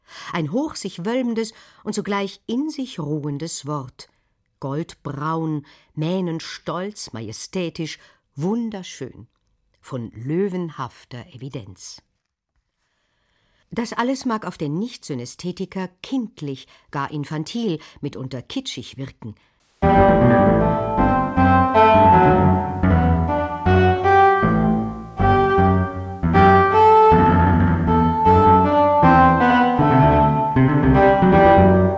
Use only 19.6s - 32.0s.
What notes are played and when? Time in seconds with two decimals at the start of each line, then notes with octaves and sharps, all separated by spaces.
19.83 E2 G3
19.96 G1 G2
20.08 A1 A2
20.21 B2 G3
20.30 A2
20.39 G2
20.46 A1 A2
20.60 A3
20.98 G1 G2 C4
21.37 F#2 C4
21.75 A3
21.94 G2
22.04 F#2
22.13 E2 F#3
22.26 D2 D3
22.32 G2
22.38 F#2
22.83 F#2
22.90 E2 B3
23.28 D4
23.66 F#2 F#4
24.04 G4
24.43 A1 A2
25.19 G1 G2 G4
25.58 F#2
26.23 E2
26.34 F#2 G4
26.72 A4
27.12 E2
27.18 F#2
27.26 E2
27.32 F#2
27.40 E2
27.47 F#2
27.53 E2
27.60 F#2
27.67 E2
27.87 E2 A4
28.25 F#2 A4
28.36 G2
28.46 F#2
28.65 D4
29.03 E2 E3 C4
29.41 B3
29.79 D3 A3
29.91 C3
30.02 D2 D3
30.56 C3
30.69 D3
30.83 C2 C3
30.94 G3
31.22 F#3
31.32 E2 E3 G3
31.45 E2 E3
31.58 F#2 F#3